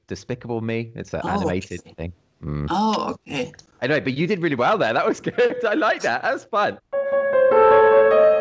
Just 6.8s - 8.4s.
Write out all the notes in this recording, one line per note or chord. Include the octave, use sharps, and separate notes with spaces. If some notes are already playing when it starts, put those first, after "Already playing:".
C#5
C#5
C5
A4
C#5
C#5
D#5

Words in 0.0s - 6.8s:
Despicable Me. It's an Oh, animated okay. thing. Oh, okay. Anyway, but you did really well there. That was good. I like that. That's fun.